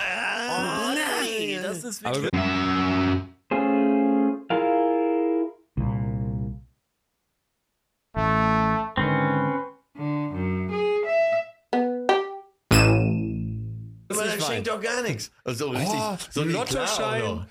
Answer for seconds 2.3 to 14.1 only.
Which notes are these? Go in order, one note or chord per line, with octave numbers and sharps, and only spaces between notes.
F#2 E5
A3 C#4 F4 G#4 C5
E4 F4 G#4 A#4 F5
C2 A#2
A1 A3
G#2 D3 D#3 C4 C#4 B4
D3
F#2
G#4
E5
B3
G4
A1 D#7 E7